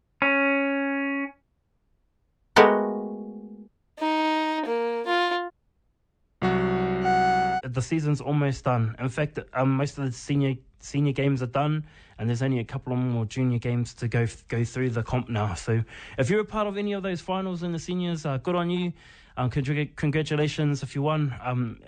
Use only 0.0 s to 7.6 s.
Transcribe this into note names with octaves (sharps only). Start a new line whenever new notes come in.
C#4
G#3 A3 B3 F#4 G4 A#4
D#4
A#3
F4
C2 F#3 F#4
F#5